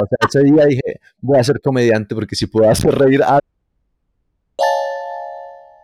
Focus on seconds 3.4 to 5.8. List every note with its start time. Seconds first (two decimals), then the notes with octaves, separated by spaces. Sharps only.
4.59 C#5 D#5 F5 G#5 A5 A6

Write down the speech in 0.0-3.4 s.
O sea, ese día dije, voy a ser comediante porque si puedo hacer reír a